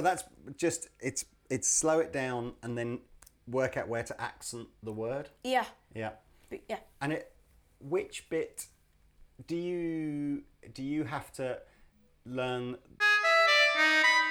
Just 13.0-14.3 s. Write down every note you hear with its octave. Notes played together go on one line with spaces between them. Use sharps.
G#4
E5
D5
D#4
B5